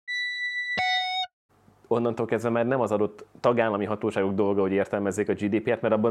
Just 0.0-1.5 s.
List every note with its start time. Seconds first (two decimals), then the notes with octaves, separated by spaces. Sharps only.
0.08 B6
0.79 F#5